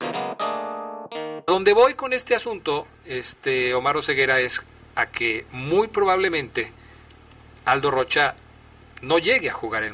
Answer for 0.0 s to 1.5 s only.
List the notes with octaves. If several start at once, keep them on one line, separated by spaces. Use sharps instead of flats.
E2 B2 D3 F3 A#3
C#3 F#3 G#3 A#3 B3
A3 A#3 D4 G#4 A4 D#5
D#3 A#3